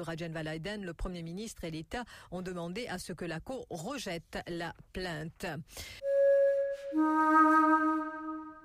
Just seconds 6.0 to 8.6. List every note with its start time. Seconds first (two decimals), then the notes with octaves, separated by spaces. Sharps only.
6.02 C#5
6.93 D#4